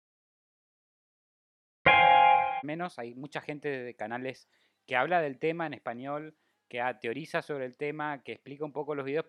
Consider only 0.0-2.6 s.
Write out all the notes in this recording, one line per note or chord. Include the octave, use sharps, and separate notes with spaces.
C5 F5 G5 G#5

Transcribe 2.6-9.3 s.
menos hay mucha gente de canales que habla del tema en español, que ah, teoriza sobre el tema, que explica un poco los videos,